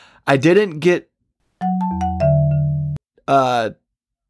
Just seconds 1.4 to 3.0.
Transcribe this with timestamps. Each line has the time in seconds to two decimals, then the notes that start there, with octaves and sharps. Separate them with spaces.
1.61 F#3 F#5
1.81 A5
1.91 E2
2.01 F#5
2.20 D3 E5
2.51 D3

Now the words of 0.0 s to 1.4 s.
I didn't get